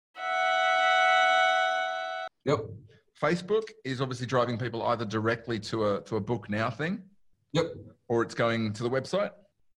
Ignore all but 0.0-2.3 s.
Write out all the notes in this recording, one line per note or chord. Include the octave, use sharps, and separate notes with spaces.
E5 F#5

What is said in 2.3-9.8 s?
Yep. Facebook is obviously driving people either directly to a to a book now thing, Yep. or it's going to the website.